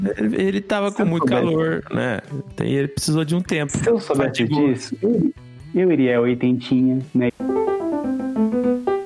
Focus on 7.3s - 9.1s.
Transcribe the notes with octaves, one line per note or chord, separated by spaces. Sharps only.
C4
G4
A4
G4
E4
D4
C4
C4
A3
B3
B3
G4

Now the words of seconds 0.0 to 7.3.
Ele, ele tava Se com muito soubesse- calor, né? Ele precisou de um tempo. Se eu soubesse Fatigou. disso, eu, eu iria a oitentinha, né?